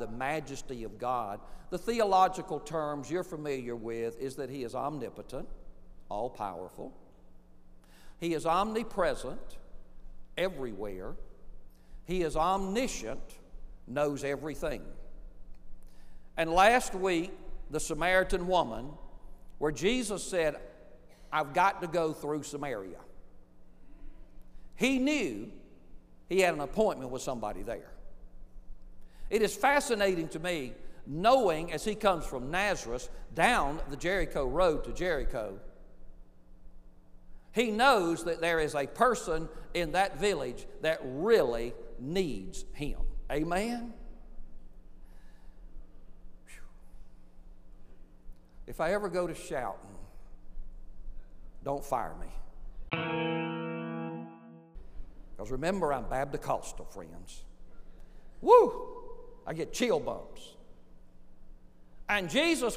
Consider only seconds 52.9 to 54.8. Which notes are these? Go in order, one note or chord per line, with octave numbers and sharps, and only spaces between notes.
E3 A#3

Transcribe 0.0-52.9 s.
the majesty of God, the theological terms you're familiar with is that He is omnipotent, all powerful, He is omnipresent, everywhere, He is omniscient, knows everything. And last week, the Samaritan woman, where Jesus said, I've got to go through Samaria. He knew he had an appointment with somebody there. It is fascinating to me knowing as he comes from Nazareth down the Jericho road to Jericho, he knows that there is a person in that village that really needs him. Amen? If I ever go to shouting, don't fire me.